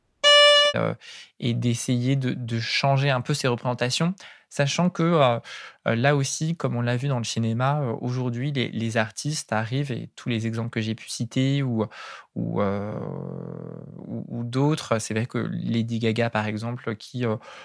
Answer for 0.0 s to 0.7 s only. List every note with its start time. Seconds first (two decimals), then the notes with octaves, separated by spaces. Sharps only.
0.24 D5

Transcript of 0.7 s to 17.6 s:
euh, d'essayer de, changer un peu ces représentations, sachant que là aussi, comme on l'a vu dans le cinéma, aujourd'hui les, artistes arrivent, et tous les exemples que j'ai pu citer ou, ou, d'autres, c'est vrai que Lady Gaga par exemple, qui